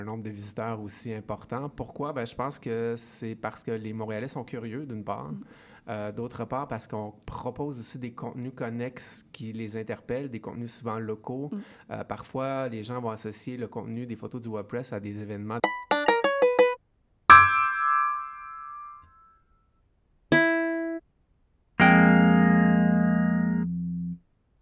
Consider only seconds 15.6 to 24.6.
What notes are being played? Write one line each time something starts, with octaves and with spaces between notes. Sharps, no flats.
B5
D4
A#4
C#5
B4
B4
C6 D6 E6 G6 G#6 D7
E4
F2 G#3 A#3 G5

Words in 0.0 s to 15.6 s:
nombre de visiteurs aussi important. Pourquoi? Ben, je pense que c'est parce que les Montréalais sont curieux, d'une part. Euh, D'autre part, parce qu'on propose aussi des contenus connexes qui les interpellent, des contenus souvent locaux. Euh, parfois, les gens vont associer le contenu des photos du WordPress à des événements